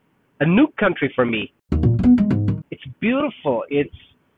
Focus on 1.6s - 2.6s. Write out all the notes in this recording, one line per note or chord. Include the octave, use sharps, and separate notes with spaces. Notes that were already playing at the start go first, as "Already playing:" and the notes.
D#2
A#2
A3 B3
G#3
G#2
D#3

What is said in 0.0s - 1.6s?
a new country for me.